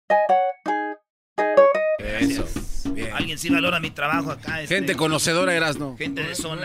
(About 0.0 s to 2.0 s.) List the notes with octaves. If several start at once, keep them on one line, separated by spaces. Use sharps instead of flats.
D#5 G#5
C#5 F#5
D#4 G#4
D#4 G#4 D#5
C#5
D#5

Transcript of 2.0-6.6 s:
Eso. Bien. Alguien sí valora mi trabajo acá. Este, Gente conocedora eras, ¿no? Gente de zona.